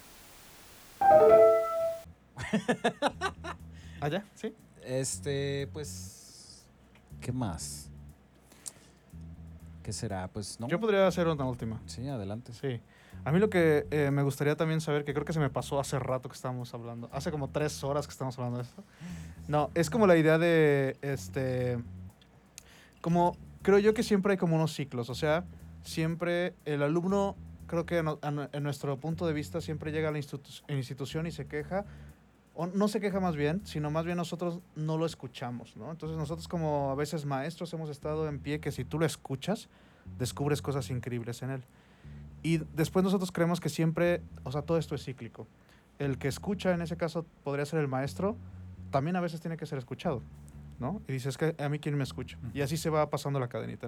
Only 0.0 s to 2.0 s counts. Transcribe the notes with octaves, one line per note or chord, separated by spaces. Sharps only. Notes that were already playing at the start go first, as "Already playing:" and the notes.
G5
D#5
A4
E5